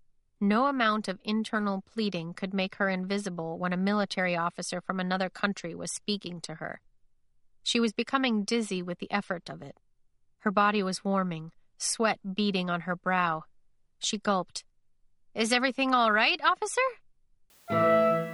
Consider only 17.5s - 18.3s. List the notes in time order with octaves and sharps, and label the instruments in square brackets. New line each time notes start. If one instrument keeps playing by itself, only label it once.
[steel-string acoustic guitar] E3 A3 [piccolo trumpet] E5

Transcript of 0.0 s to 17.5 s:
No amount of internal pleading could make her invisible when a military officer from another country was speaking to her. She was becoming dizzy with the effort of it. Her body was warming, sweat beading on her brow. She gulped. Is everything all right, officer?